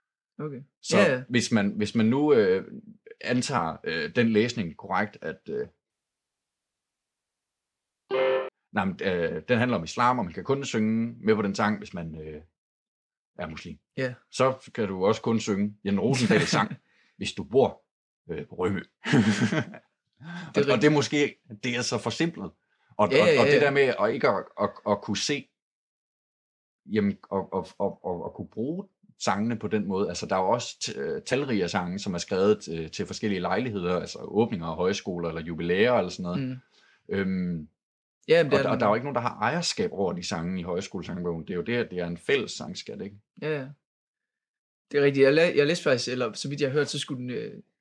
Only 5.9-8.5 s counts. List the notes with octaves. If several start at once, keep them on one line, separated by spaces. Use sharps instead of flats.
G4 A4 C5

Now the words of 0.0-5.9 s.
Okay. Så Ja, ja. hvis, man, hvis man nu øh, antager øh, den læsning korrekt, at øh,